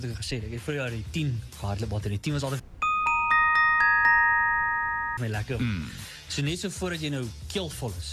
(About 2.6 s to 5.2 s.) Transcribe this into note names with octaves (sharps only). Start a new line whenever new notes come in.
D#6 D#7
A#5 D#7
D#6 A#6
D#6 A#6
A#5 G#6
A#5 A#6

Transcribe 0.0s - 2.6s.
wat ek gesê ek het vroeër jare die 10 gehardloop wat die 10 was altyd